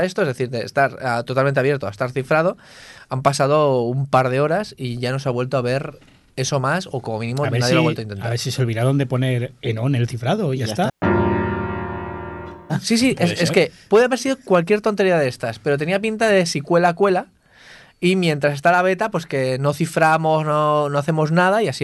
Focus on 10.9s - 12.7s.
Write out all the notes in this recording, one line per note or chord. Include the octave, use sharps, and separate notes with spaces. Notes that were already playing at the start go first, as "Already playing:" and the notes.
E1 G2 A#2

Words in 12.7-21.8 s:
está. Sí, sí, es, que puede haber sido cualquier tontería de estas, pero tenía pinta de si cuela, cuela. Y mientras está la beta, pues que no ciframos, no, no hacemos nada y así